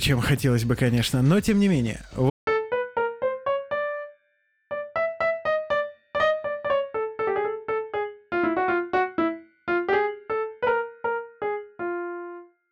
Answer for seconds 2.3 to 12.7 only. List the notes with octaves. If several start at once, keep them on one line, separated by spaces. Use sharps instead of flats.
A4
B4
A#4
C5
C#5
D5
D5
E5
E5
D#5
D5
D5
D#5
D5
D5
C#5
A4
A4
G4
G#4
A4
A4
G#4
F4
E4
F#4
F4
F#4
E4
F4
G4
G#4
A4
B4
A#4
A#4
G#4
F4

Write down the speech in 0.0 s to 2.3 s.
чем хотелось бы, конечно. Но тем не менее. В